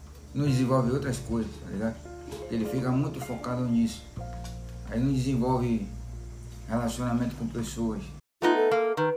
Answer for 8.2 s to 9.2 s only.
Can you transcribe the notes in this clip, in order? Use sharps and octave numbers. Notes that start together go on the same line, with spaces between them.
A3 B3 D#4 F4
A4
A#3
D#3 B4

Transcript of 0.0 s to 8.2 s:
Não desenvolve outras coisas, tá ligado? Ele fica muito focado nisso. Aí não desenvolve relacionamento com pessoas,